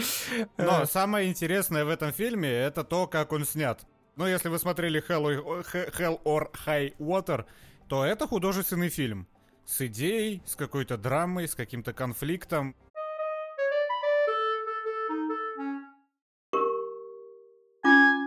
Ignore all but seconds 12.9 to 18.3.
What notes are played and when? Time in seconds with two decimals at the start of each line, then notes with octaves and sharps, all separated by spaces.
12.96 D#5
13.19 D#5
13.58 C#5
13.71 D5
13.90 B5
14.03 D5
14.27 A4
14.66 A4
14.86 A4
15.09 D#4
15.29 A4
15.58 C#4
16.53 G4 A#4 C#6
17.84 C#4 F4 G#5 D6